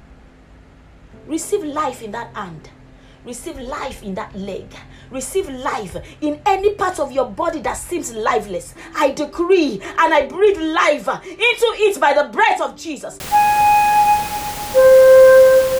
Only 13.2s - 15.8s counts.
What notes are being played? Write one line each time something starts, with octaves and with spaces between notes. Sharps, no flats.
G#5
C5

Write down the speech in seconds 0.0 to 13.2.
Receive life in that hand. Receive life in that leg. Receive life in any part of your body that seems lifeless. I decree and I breathe life into it by the breath of Jesus.